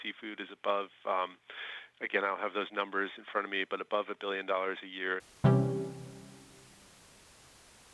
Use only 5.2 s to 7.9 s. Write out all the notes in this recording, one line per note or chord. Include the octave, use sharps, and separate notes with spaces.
C3 E3 G3 C#4 G4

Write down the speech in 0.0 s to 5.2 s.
seafood is above. Um, again, I don't have those numbers in front of me, but above a billion dollars a year.